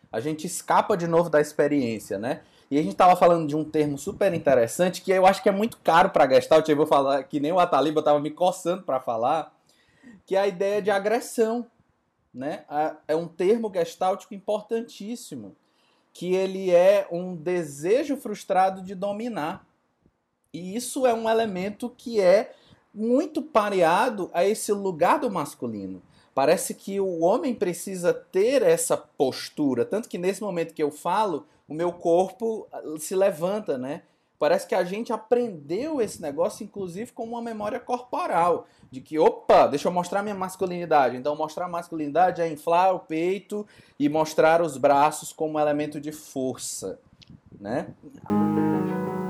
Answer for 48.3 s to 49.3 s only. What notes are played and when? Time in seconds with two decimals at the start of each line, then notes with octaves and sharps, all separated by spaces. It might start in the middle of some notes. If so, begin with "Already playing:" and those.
Already playing: G#2 D#3 G#3
48.41 D#3
48.57 D#3
48.73 F#3
48.91 B4
49.07 F#3